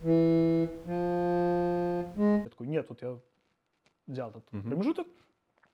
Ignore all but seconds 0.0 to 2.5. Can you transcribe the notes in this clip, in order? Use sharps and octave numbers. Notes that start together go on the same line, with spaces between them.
E3
F3
G#3